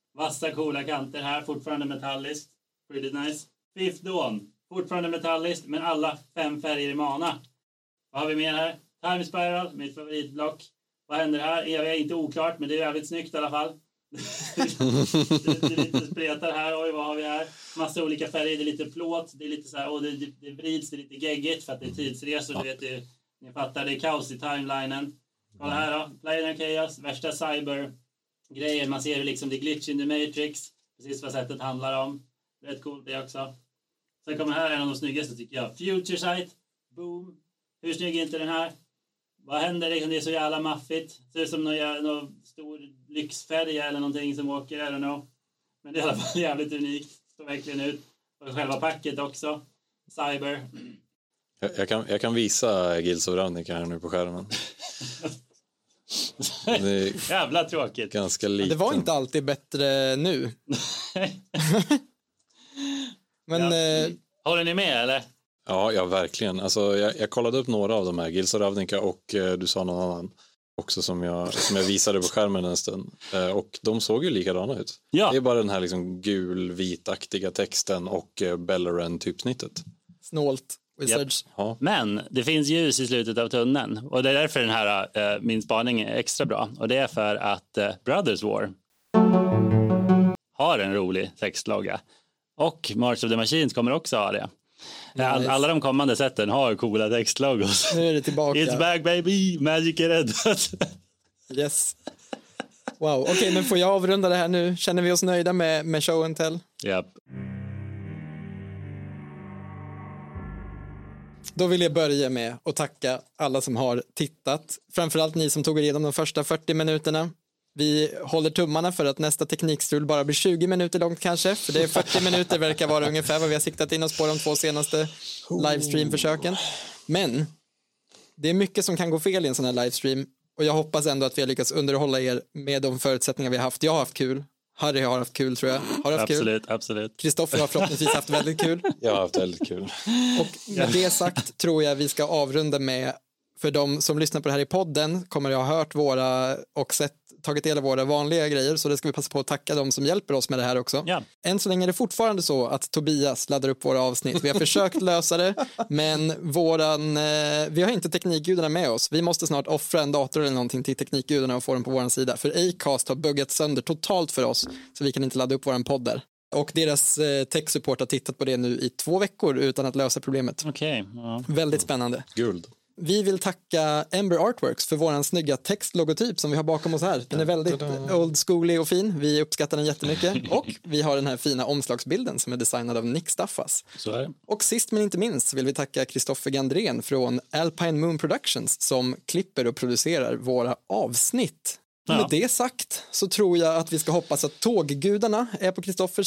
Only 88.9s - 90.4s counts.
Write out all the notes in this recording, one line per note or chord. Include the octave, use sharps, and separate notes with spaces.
F#3 A3
F#3
A2
A2
F#3
F#3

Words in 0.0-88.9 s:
Vassa coola kanter här, fortfarande metalliskt. Pretty nice. Fifth Dawn, fortfarande metalliskt, men alla fem färger i mana. Vad har vi mer här? Time Spiral, mitt favoritblock. Vad händer här? Jag är inte oklart, men det är jävligt snyggt i alla fall det, det är lite spretar här. Oj, vad har vi här? Massa olika färger. Det är lite plåt. Det är lite så här, och det, det, vrids. Det är lite geggigt för att det är tidsresor. Du vet, det, ni fattar, det är kaos i timelinen. Kolla här då. Planar Chaos, värsta cyber-grejen. Man ser hur liksom det är glitch in the matrix. Precis vad sättet handlar om. Rätt coolt det också. Sen kommer här en av de snyggaste tycker jag. Future Sight. Boom. Hur snygg är inte den här? Vad händer? Liksom, det är så jävla maffigt. Ser ut som någon, någon stor lyxfärja eller någonting som åker. I don't know. Men det är i alla fall jävligt unikt. Står verkligen ut. Och själva packet också. Cyber. Jag, jag, kan, jag kan visa Ravnica här nu på skärmen. Det är Jävla tråkigt. ganska liten. Det var inte alltid bättre nu. Men Ja. eh, Håller ni med eller? Ja, ja verkligen. Alltså, jag, jag kollade upp några av de här, Gills of Ravnica och eh, du sa någon annan också som jag, som jag visade på skärmen en stund. Eh, och de såg ju likadana ut. Ja. Det är bara den här liksom gul-vitaktiga texten och eh, Belleran-typsnittet. snålt. Wizards. Ja. Men det finns ljus i slutet av tunneln och det är därför den här eh, min spaning är extra bra. Och det är för att eh, Brothers War